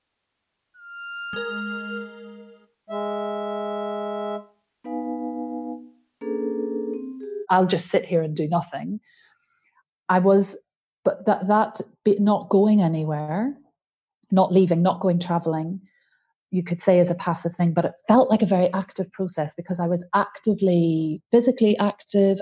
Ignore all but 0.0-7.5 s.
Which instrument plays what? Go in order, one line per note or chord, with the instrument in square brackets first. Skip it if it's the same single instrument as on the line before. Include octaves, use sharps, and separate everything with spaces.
[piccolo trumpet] F6
[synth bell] G#3 A#4
[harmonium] G#3 E5
[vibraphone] B3 D#4 B4 F5 G#5
A#3 C#4 D4 G#4 A4 B4
C4
G4 G#4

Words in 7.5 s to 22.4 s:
I'll just sit here and do nothing." I was but that that not going anywhere, not leaving, not going traveling you could say as a passive thing, but it felt like a very active process because I was actively, physically active.